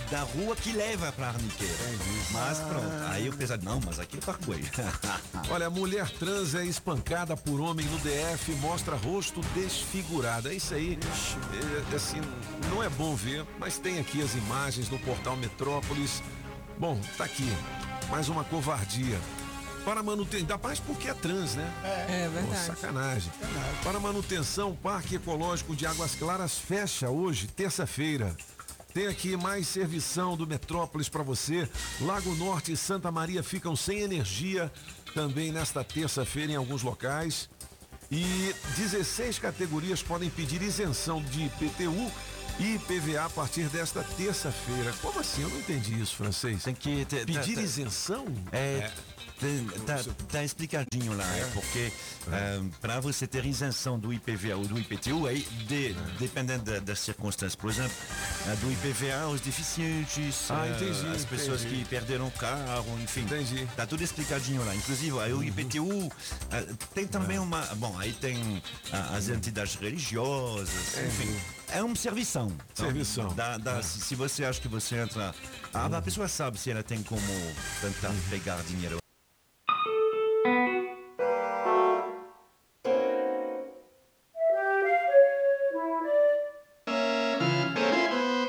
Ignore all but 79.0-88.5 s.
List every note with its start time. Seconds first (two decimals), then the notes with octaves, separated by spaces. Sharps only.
79.69 D#6
79.86 A4
80.13 A4
80.45 B3
80.67 F#4
81.19 G3 A#3 G4 B4
81.65 A3 F#4
82.84 A#3 C4 C#4 D#4 F#4 B4
84.36 E5
84.52 G4
84.83 F5
85.08 C#5
85.73 E4
86.02 D5
86.87 A#3 C#4 E5
87.40 C#3 E3 F4 F6
87.76 A3 A#3 C4 C#4 G#4
87.92 E4 F4 G#5 C6
88.11 B3 C5